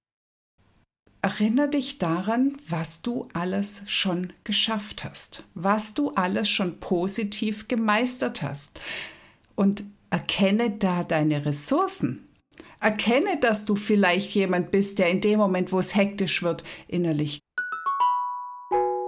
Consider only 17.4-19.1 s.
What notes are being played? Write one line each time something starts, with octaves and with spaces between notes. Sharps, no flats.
F#6
E6
C#6
B5
F#4 B4 G#5